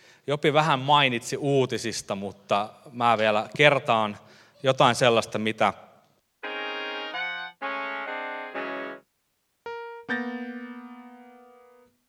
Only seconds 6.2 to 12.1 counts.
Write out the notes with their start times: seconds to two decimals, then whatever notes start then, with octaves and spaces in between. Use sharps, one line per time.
6.44 C4 C#4 D#4 G#4 A#4
7.14 F3 F#5
7.62 G#3 A3 C#4
8.07 C4 D4 G#4 D#5 F#5
8.54 C#3 E3 F#3 G#3 C#4
9.66 A#4
10.09 A#3 B3 G6 A6 A#6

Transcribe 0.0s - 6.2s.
Jopi vähän mainitsi uutisista, mutta mä vielä kertaan jotain sellaista, mitä,